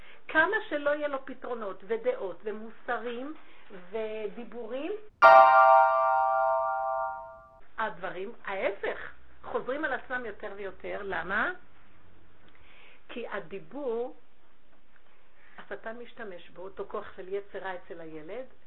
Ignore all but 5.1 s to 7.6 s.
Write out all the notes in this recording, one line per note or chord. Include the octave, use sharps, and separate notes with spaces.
E5 G5 A#5 C6 D6 F6